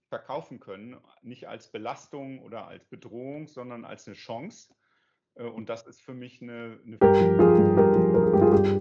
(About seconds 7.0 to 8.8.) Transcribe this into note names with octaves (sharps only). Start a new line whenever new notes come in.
G2 G4 A#4
F3
F3 F4 G#4
G2
G2 G4 A#4
F3
F3 A#4
G#4
G2 G4
F4 G#4
G2 G4